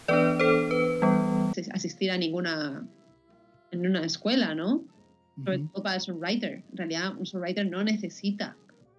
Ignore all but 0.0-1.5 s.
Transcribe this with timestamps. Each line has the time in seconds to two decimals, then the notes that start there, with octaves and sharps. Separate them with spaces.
0.08 E3 B3 D4 B4 D5
0.39 A4 C5
0.71 B4
1.02 E3 G3 B3